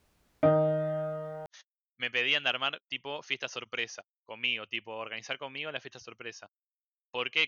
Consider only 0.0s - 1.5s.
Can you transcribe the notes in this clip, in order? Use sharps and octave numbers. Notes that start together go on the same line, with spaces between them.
D#3 D#4